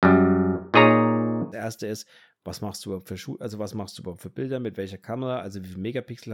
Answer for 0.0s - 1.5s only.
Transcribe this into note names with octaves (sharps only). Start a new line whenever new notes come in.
F#2 G3
A#2 D#4 G#4 C#5 A#5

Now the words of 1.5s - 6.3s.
erste ist, was machst du überhaupt für Schu also was machst du überhaupt für Bilder, mit welcher Kamera, also wie viel Megapixel